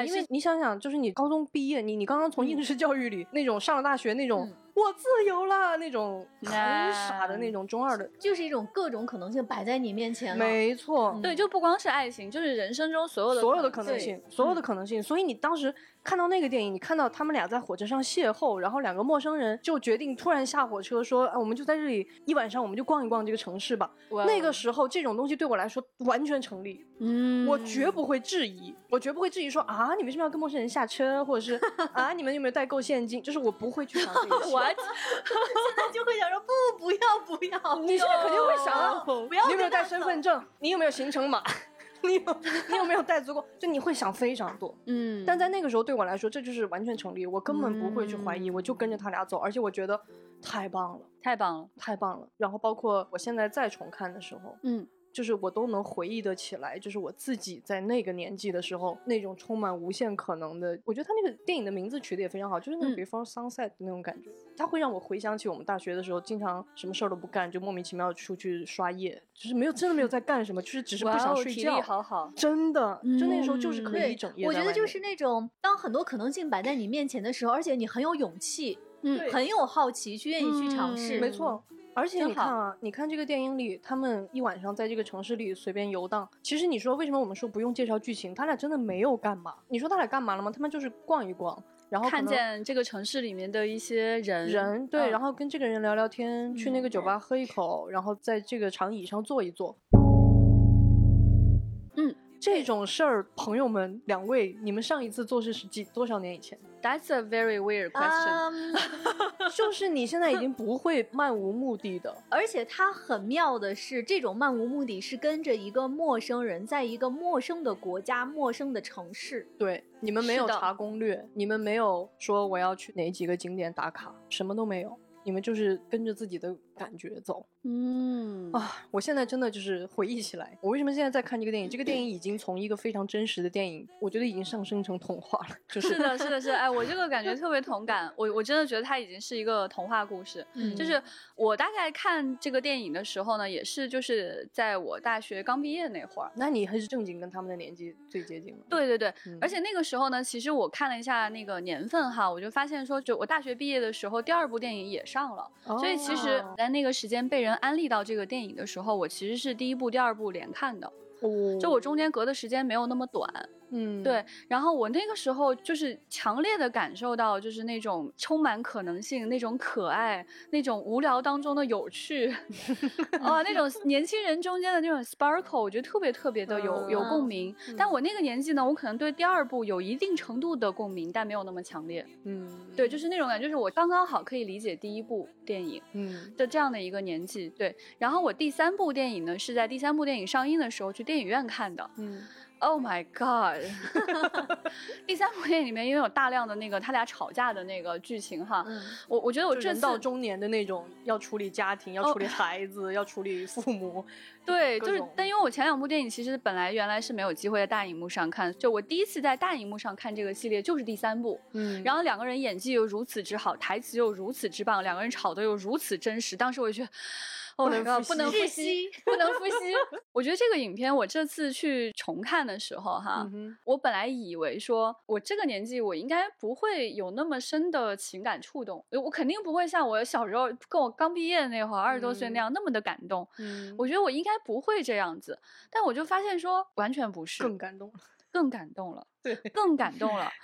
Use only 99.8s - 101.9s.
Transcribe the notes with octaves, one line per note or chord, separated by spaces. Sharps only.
E1 A2 G3 C#4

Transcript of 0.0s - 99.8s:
因为你想想，就是你高中毕业，你你刚刚从应试教育里那种上了大学那种嗯我自由了那种很傻的那种中二的，就是一种各种可能性摆在你面前了。没错，对，就不光是爱情，就是人生中所有的所有的可能性，所有的可能性。所以你当时看到那个电影，你看到他们俩在火车上邂逅，然后两个陌生人就决定突然下火车说，啊，我们就在这里一晚上，我们就逛一逛这个城市吧。那个时候，这种东西对我来说完全成立，嗯，我绝不会质疑，我绝不会质疑说啊，你为什么要跟陌生人下车，或者是啊，你们有没有带够现金？就是我不会去想这些。我现在就会想说不，不要，不要。你现在肯定会想啊，不要。你有没有带身份证？你有没有行程码？你有你有没有带足够？就你会想非常多，嗯。但在那个时候对我来说，这就是完全成立，我根本不会去怀疑，我就跟着他俩走，而且我觉得太棒了，太棒了，太棒了。然后包括我现在再重看的时候，嗯。就是我都能回忆得起来，就是我自己在那个年纪的时候，那种充满无限可能的。我觉得他那个电影的名字取得也非常好，就是那种 Before Sunset 的那种感觉。它会让我回想起我们大学的时候，经常什么事儿都不干，就莫名其妙出去刷夜，就是没有真的没有在干什么，就是只是不想睡觉。好好，真的，就那时候就是可以一整夜。我觉得就是那种当很多可能性摆在你面前的时候，而且你很有勇气，嗯，很有好奇，去愿意去尝试。没错。而且你看啊，你看这个电影里，他们一晚上在这个城市里随便游荡。其实你说为什么我们说不用介绍剧情？他俩真的没有干嘛？你说他俩干嘛了吗？他们就是逛一逛，然后看见这个城市里面的一些人人，对，然后跟这个人聊聊天，去那个酒吧喝一口，然后在这个长椅上坐一坐。